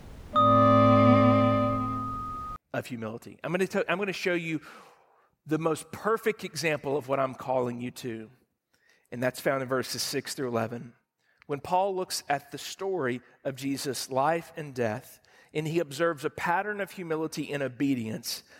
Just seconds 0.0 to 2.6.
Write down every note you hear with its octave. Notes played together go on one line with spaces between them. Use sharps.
A2 C4 D5 D#6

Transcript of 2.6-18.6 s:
of humility. I'm going, to I'm going to show you the most perfect example of what I'm calling you to, and that's found in verses 6 through 11. When Paul looks at the story of Jesus' life and death, and he observes a pattern of humility and obedience